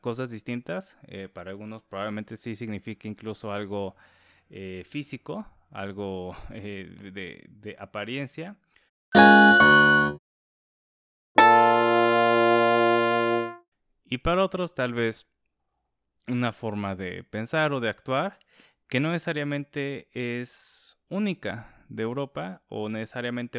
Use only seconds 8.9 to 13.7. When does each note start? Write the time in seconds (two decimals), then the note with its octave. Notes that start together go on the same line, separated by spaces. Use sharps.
9.15 G#3 C#4 F4 A#4 C#5 G#5 F#6
9.60 D2 C#6
11.38 A#2 F4 A4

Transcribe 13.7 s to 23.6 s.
Y para otros tal vez una forma de pensar o de actuar que no necesariamente es única de Europa o necesariamente